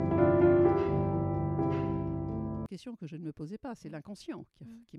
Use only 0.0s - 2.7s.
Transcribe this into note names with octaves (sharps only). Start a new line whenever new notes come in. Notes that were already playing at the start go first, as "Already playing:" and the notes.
Already playing: G1 F2 E4 G4
E4
C3 D4 F4
E3 D4 F4
F2 E4 G4
G1
E3
G1
C3 E4 G4
C2
E3
A3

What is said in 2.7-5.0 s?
questions que je ne me posais pas. C'est l'inconscient qui, mmh. qui